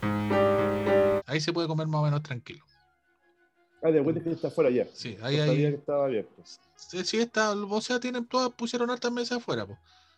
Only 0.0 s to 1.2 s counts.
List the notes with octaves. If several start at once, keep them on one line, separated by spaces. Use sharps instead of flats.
G#2
G3 D4 G4
G#2
G3 D4 G4